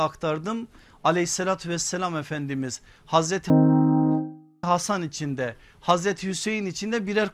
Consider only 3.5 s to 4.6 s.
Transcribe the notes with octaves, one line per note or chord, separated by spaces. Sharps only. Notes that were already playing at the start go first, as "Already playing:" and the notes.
Already playing: D#3 C4 D#4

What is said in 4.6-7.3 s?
Hasan içinde Hazreti Hüseyin içinde birer